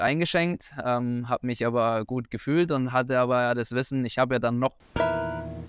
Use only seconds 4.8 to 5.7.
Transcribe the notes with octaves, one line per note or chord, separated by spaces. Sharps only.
E2 A#2 D#3 E4 A#4 B4 E5 B5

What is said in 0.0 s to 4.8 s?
eingeschenkt, ähm, habe mich aber gut gefühlt und hatte aber ja das Wissen, ich habe ja dann noch